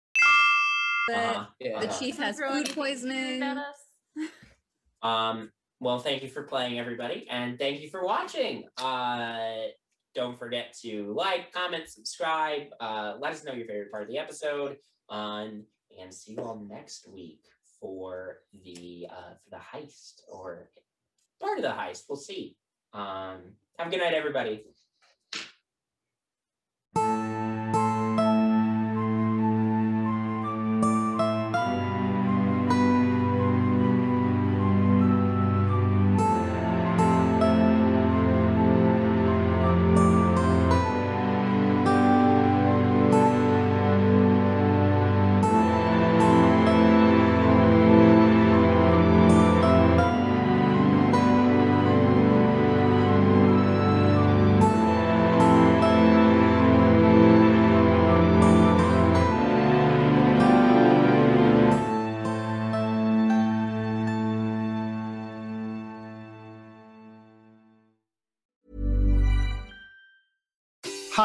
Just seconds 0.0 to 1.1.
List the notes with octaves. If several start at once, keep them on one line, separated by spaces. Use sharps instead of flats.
D6 F6 C7 E7